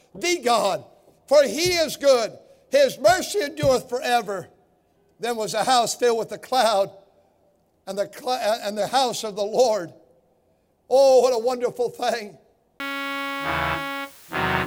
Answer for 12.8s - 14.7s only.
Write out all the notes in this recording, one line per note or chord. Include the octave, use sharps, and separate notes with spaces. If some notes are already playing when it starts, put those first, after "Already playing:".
Already playing: C#4
D#2 C#3 E3
E2 C3 D#3 F#3